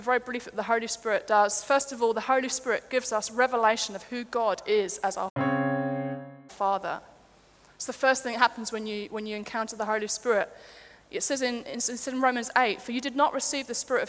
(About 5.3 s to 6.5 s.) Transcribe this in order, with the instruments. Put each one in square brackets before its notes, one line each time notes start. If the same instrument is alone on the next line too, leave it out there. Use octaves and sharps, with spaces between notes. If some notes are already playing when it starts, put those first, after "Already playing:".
[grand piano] C#3 C4 C#5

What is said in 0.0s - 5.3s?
very briefly that the Holy Spirit does. First of all, the Holy Spirit gives us revelation of who God is as our